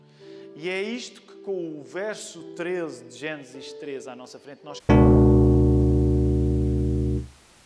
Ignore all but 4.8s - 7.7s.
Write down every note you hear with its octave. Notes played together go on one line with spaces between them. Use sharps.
C#2 B2 G#3 D4 F#4 A#4